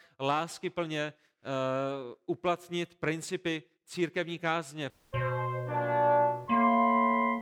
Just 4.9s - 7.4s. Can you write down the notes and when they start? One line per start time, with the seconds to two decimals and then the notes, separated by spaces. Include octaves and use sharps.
5.14 B2 C5
5.68 A#2 F#3 D4
6.49 A2 A#3 B5 C6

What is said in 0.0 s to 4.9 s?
láskyplně uh, uplatnit principy církevní kázně.